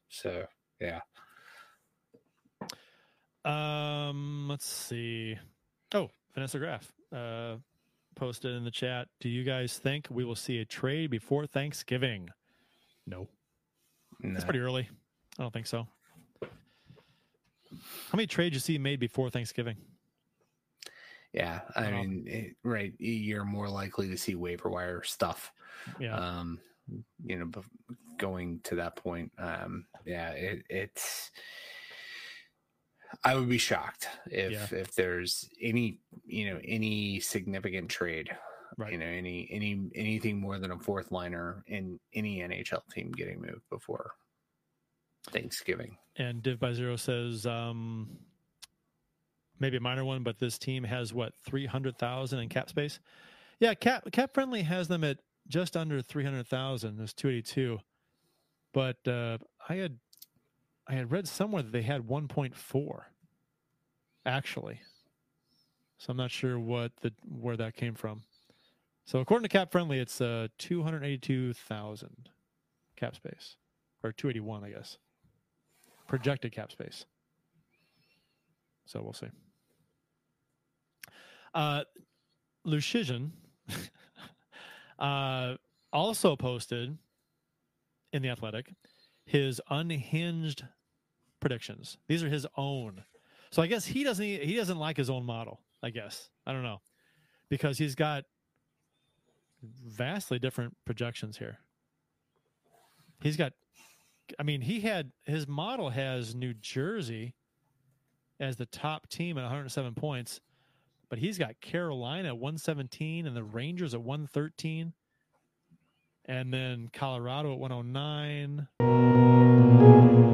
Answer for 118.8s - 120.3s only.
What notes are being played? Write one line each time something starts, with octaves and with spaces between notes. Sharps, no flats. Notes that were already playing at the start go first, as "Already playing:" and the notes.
Already playing: B2 A#4
B2
A#2
G#4
A#2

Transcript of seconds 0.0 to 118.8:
So yeah, Um, let's see. Oh, Vanessa Graff uh, posted in the chat. Do you guys think we will see a trade before Thanksgiving? No, that's pretty early. I don't think so. How many trades you see made before Thanksgiving? Yeah. I Um, mean, it, right, you're more likely to see waiver wire stuff. Yeah, um you know going to that point um yeah it, it's i would be shocked if Yeah. if there's any you know any significant trade Right. you know any any anything more than a fourth liner in any nhl team getting moved before thanksgiving and Div by Zero says um, maybe a minor one, but this team has what three hundred thousand in cap space. Yeah, cap cap friendly has them at just under three hundred thousand. It's two eighty two, but uh, I had I had read somewhere that they had one point four actually. So I'm not sure what the where that came from. So according to Cap Friendly, it's uh, two hundred eighty-two thousand cap space, or two eighty-one, I guess projected cap space. So we'll see. Uh, Luszczyszyn uh, also posted in the Athletic his unhinged predictions. These are his own. So I guess he doesn't he doesn't like his own model. I guess I don't know because he's got vastly different projections here. He's got I mean, he had his model has New Jersey as the top team at 107 points, but he's got Carolina at 117 and the Rangers at 113, and then Colorado at 109.